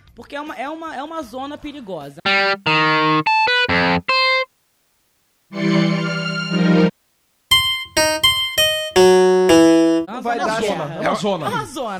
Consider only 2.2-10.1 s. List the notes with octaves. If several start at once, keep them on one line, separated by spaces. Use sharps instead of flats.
G3
D#3
A5
B4
F2
C5
E3 G3 D5 C6 C#7
F6
F3 G3 D#4 A#4
C6
D#4
C6
D#5
F#3
E3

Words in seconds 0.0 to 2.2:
Porque é uma, é uma, é uma zona perigosa.